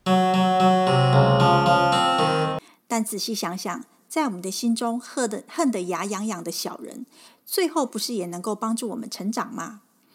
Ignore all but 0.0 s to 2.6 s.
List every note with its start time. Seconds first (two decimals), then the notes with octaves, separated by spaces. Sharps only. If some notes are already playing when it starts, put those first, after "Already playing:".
0.07 F#3
0.34 F#3
0.60 F#3
0.87 C3
1.13 C#2
1.40 F3
1.66 F3
1.92 C4
2.19 D#3